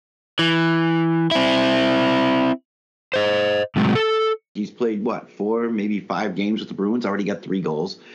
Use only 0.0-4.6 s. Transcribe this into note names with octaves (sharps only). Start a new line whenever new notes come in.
E3
C4 E4
C5 D#5
A2 C3 F#3 G#3
A4